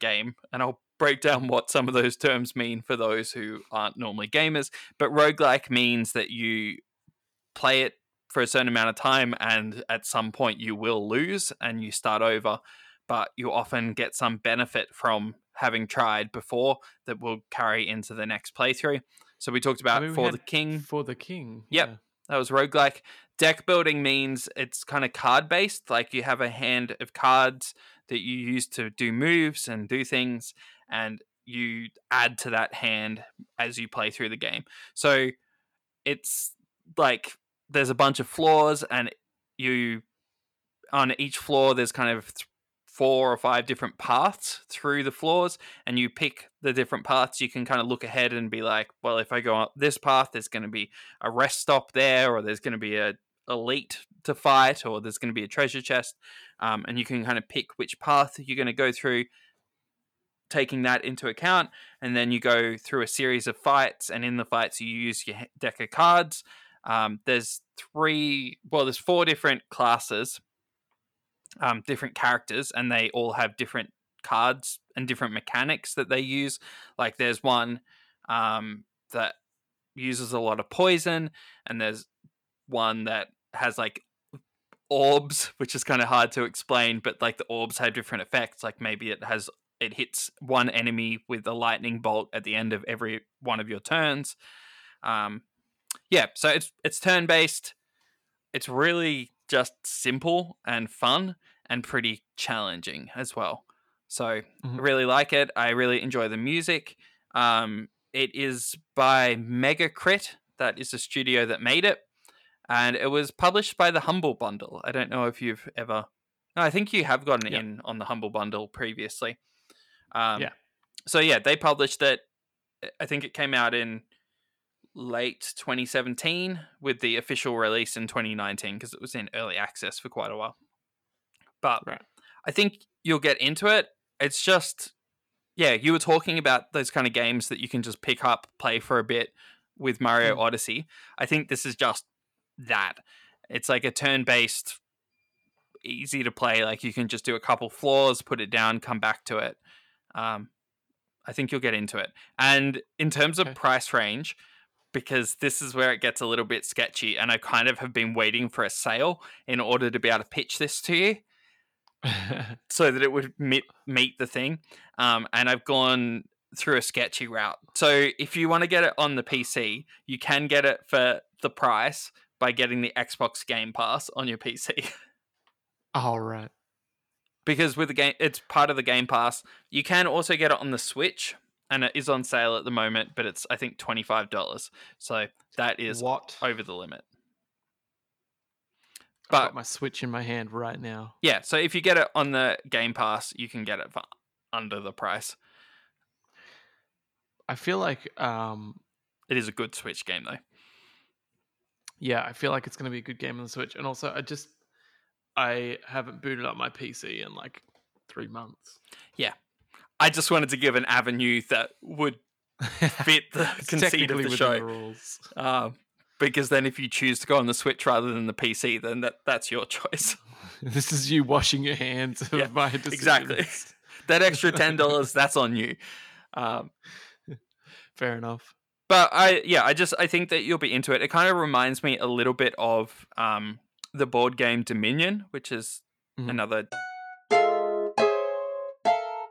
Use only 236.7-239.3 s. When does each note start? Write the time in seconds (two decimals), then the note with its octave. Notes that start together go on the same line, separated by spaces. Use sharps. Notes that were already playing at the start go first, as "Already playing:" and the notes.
236.72 F#5
237.31 G#3 F4 A4 E5 F5
237.98 G#4 C5 C#5 E5 G#5
238.85 A4 A#4 E5 F5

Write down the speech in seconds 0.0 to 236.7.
game and I'll break down what some of those terms mean for those who aren't normally gamers but roguelike means that you play it for a certain amount of time and at some point you will lose and you start over but you often get some benefit from having tried before that will carry into the next playthrough so we talked about I mean, we for the king for the king. Yep. yeah. That was roguelike. Deck building means it's kind of card based. Like you have a hand of cards that you use to do moves and do things, and you add to that hand as you play through the game. So it's like there's a bunch of floors, and you on each floor there's kind of four or five different paths through the floors and you pick the different paths you can kind of look ahead and be like well if i go up this path there's going to be a rest stop there or there's going to be a elite to fight or there's going to be a treasure chest um, and you can kind of pick which path you're going to go through taking that into account and then you go through a series of fights and in the fights you use your deck of cards. Um, there's three well there's four different classes um, different characters and they all have different cards and different mechanics that they use. Like there's one um, that uses a lot of poison and there's one that has like orbs which is kind of hard to explain but like the orbs have different effects. Like maybe it has it hits one enemy with a lightning bolt at the end of every one of your turns. Um yeah so it's it's turn based it's really just simple and fun and pretty challenging as well. So Mhm. I really like it. I really enjoy the music. Um it is by megacrit that is the studio that made it and it was published by the humble bundle. I don't know if you've ever no, i think you have gotten in on the humble bundle previously. Um, Yeah. so yeah they published it. I think it came out in late 2017 with the official release in 2019 because it was in early access for quite a while but Right. i think you'll get into it it's just yeah you were talking about those kind of games that you can just pick up play for a bit with mario Mm. odyssey i think this is just that it's like a turn-based easy to play like you can just do a couple floors put it down come back to it um, i think you'll get into it and in terms of Okay. price range because this is where it gets a little bit sketchy and i kind of have been waiting for a sale in order to be able to pitch this to you so that it would meet meet the thing. Um, and I've gone through a sketchy route. So if you want to get it on the PC, you can get it for the price by getting the Xbox Game Pass on your PC. All right. because with the game, it's part of the Game Pass. You can also get it on the Switch, and it is on sale at the moment. But it's I think twenty five dollars. So that is what? over the limit. But I've got my Switch in my hand right now. Yeah. So if you get it on the Game Pass, you can get it for under the price. I feel like, um, It is a good Switch game though. yeah, I feel like it's going to be a good game on the Switch. And also, I just, I haven't booted up my PC in like three months. I just wanted to give an avenue that would fit the conceit of the show. the rules. Um, because then if you choose to go on the Switch rather than the PC, then that, that's your choice. this is you washing your hands of Yeah, my decisions. exactly. that extra ten dollars, that's on you. Um, Fair enough. but I yeah, I just I think that you'll be into it. It kind of reminds me a little bit of um, the board game Dominion, which is Mhm. another